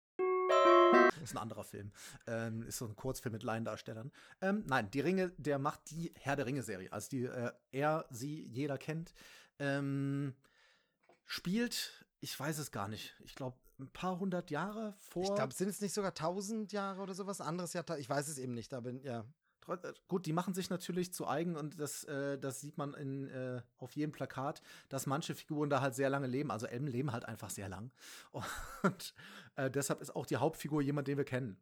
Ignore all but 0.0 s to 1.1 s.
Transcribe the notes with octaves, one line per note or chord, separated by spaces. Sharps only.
F#4
C#5 D#5 E5 C6 E6
F4 C6 C#6
A#3 B3 F#4 D#5 G6 B6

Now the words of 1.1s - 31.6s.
Das ist ein anderer Film. Ähm, ist so ein Kurzfilm mit Laiendarstellern. Ähm, nein, die Ringe der Macht, die Herr der Ringe-Serie. Also die äh, er, sie, jeder kennt. Ähm, spielt, ich weiß es gar nicht, ich glaube, ein paar hundert Jahre vor. Ich glaube, sind es nicht sogar tausend Jahre oder sowas? Anderes Jahr, ich weiß es eben nicht, da bin, ja. Äh, gut, die machen sich natürlich zu eigen und das, äh, das sieht man in, äh, auf jedem Plakat, dass manche Figuren da halt sehr lange leben. Also Elben leben halt einfach sehr lang. Und äh, deshalb ist auch die Hauptfigur jemand, den wir kennen.